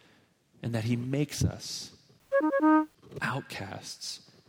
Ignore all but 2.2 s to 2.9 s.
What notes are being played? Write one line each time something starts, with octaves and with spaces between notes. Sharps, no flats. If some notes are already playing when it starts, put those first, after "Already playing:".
C#5
D#4
C#5
D#4